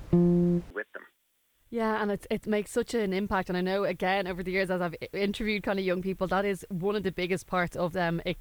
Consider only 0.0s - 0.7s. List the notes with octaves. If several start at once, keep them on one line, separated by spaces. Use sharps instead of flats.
F3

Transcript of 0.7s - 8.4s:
with them. Yeah, and it it makes such an impact. And I know, again, over the years, as I've interviewed kind of young people, that is one of the biggest parts of them